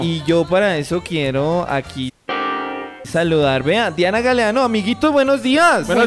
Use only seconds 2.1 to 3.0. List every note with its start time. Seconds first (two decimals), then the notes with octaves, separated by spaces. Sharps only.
2.29 F2 C#4 G4 A#4 C5 F#5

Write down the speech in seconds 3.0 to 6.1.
saludar. Vea, Diana Galeano, amiguitos, buenos días. Buenos